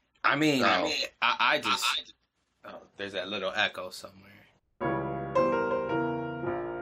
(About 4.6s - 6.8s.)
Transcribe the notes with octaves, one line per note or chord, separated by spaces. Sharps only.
C#2 C#3 E3 G3 C#5
E2 E3 G3 C5
A#4
C5
E2 C#3 E3 A#4
A#1 A#2 F3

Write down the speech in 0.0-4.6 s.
I mean, No. I, mean I, I just. Oh, there's that little echo somewhere.